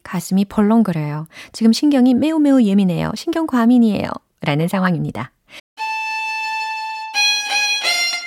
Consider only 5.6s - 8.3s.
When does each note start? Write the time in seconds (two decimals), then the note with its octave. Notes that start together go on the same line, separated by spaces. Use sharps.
5.78 A5
7.14 G#5
7.48 G#5
7.83 F5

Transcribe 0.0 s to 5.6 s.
가슴이 벌렁거려요. 지금 신경이 매우 매우 예민해요. 신경 과민이에요. 라는 상황입니다.